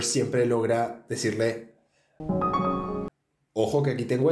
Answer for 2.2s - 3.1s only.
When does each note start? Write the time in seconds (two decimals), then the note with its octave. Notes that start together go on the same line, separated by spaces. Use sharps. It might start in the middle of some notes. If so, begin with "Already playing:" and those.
Already playing: D#3
2.29 F#2
2.41 D#6
2.53 C#6
2.59 F#2
2.64 D#6
2.88 G#3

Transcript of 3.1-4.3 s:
ojo que aquí tengo